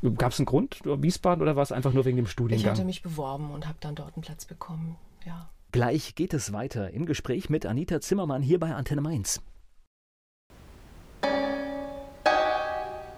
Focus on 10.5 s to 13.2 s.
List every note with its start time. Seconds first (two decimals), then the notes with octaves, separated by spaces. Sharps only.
11.23 C#4 D5
12.26 F#4 G4 D#5 F#5 G#5